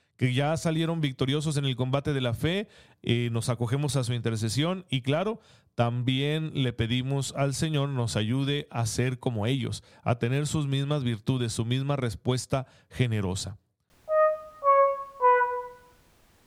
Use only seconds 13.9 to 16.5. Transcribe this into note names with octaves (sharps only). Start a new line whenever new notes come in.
D#5
C#5
B4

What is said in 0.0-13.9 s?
ya salieron victoriosos en el combate de la fe, eh, nos acogemos a su intercesión y claro, también le pedimos al Señor nos ayude a ser como ellos, a tener sus mismas virtudes, su misma respuesta generosa.